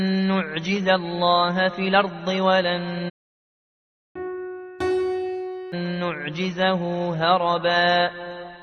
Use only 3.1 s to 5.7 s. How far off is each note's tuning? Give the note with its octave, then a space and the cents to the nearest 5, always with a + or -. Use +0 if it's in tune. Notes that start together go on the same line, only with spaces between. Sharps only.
F#4 -15
F#4 +0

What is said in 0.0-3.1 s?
نعجز الله في الأرض ولن